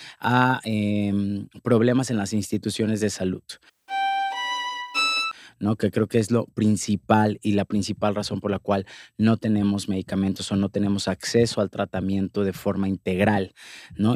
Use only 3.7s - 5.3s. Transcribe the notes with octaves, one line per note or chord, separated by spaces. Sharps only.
G5
B5
E6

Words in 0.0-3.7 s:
a em, problemas en las instituciones de salud,